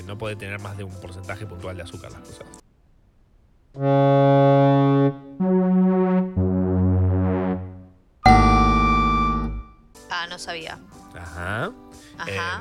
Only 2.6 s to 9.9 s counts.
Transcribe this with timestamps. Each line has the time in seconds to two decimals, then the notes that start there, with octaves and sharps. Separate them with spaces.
3.77 C#3
5.40 F#3
6.36 F#2
8.26 G#1 D#2 A2 F#5 D6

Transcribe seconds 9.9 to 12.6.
Ah, no sabía. Ajá. Ajá.